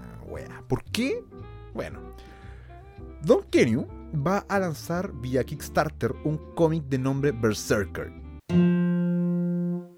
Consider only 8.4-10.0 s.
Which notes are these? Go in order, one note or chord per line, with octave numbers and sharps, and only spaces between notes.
F3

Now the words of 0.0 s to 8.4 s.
wea. ¿Por qué? Bueno. Don Kenyu va a lanzar vía Kickstarter un cómic de nombre Berserker.